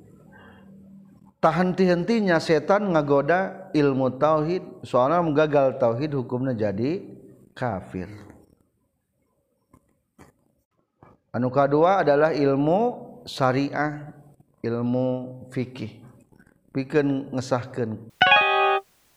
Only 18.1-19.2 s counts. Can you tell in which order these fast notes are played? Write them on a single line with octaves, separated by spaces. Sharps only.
F#5 C#5 G#5 D#5 G4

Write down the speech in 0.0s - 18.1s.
Henti-hentinya setan ngagoda ilmu tauhid soalnya gagal tauhid hukumnya jadi kafir. Anu kedua adalah ilmu syariah ilmu fikih. Bikin ngesahkan